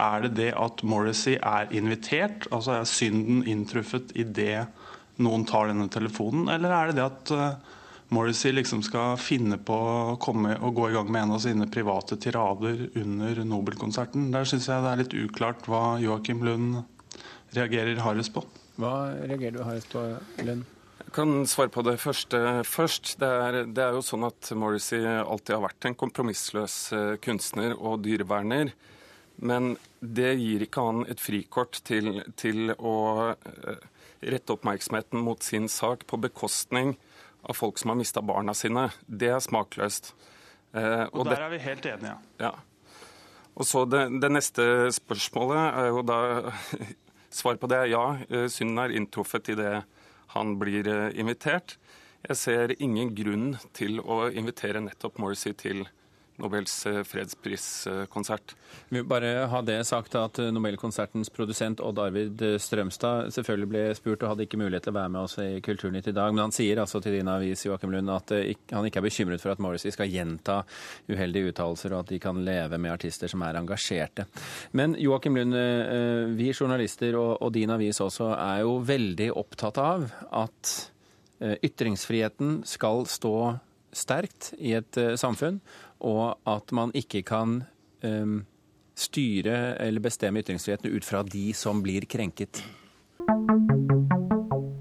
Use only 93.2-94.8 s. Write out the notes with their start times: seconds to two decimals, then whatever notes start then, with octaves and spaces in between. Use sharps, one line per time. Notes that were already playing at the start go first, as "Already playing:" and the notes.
Already playing: F4
93.28 A3
93.49 A3
93.69 C#3
93.90 C#3
94.11 F#3
94.31 A3
94.51 C#3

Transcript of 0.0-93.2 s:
Er det det at Morrissey er invitert? Altså er synden inntruffet idet noen tar denne telefonen, eller er det det at eh, Morrissey liksom skal finne på å komme og gå i gang med en av sine private tirader under Nobelkonserten. Der syns jeg det er litt uklart hva Joakim Lund reagerer hardest på. Hva reagerer du hardest på, Lund? Jeg kan svare på det første først. Det er, det er jo sånn at Morrissey alltid har vært en kompromissløs eh, kunstner og dyreverner. Men det gir ikke han et frikort til, til å eh, rette oppmerksomheten mot sin sak på bekostning av folk som har mista barna sine. Det er smakløst. Eh, og, og der det, er vi helt enige. Ja. Og så det, det, neste spørsmålet er jo da Svar på det er ja. Eh, synden er inntruffet idet han blir eh, invitert. Jeg ser ingen grunn til å invitere nettopp Morrissey til Nobels eh, fredspriskonsert. Vi vil bare ha det sagt at eh, Nobelkonsertens produsent Odd Arvid eh, Strømstad selvfølgelig ble spurt og hadde ikke mulighet til å være med oss i Kulturnytt i dag. Men han sier altså til din avis Joachim Lund, at han ikke er bekymret for at Morrissey skal gjenta uheldige uttalelser, og at de kan leve med artister som er engasjerte. Men Joachim Lund, vi journalister og din avis også er jo veldig opptatt av at ytringsfriheten skal stå sterkt i et samfunn, og at man ikke kan um, styre eller bestemme ytringsfriheten ut fra de som blir krenket.